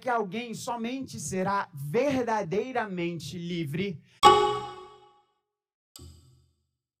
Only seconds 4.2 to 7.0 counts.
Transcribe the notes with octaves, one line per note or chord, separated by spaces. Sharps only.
F#4 G#4 C#6